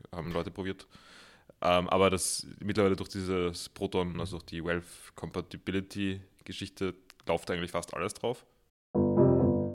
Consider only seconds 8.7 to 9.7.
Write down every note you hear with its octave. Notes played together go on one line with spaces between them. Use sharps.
G1
F2 C3 G3
G1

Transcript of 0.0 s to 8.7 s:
haben Leute probiert. Ähm, aber das mittlerweile durch dieses Proton, also durch die Valve Compatibility Geschichte, läuft eigentlich fast alles drauf.